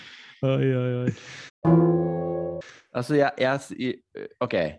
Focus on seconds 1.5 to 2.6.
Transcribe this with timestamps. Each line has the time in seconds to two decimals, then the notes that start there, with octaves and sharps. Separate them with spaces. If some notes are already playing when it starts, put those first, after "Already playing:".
1.65 F2 E3 F4 C#5